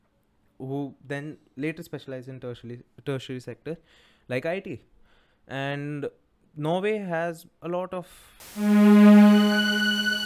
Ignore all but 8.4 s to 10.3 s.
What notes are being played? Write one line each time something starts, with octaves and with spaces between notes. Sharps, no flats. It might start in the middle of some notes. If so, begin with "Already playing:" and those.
G#3
F#6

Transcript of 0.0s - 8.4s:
who then later specialize in tertiary tertiary sector like IT and Norway has a lot of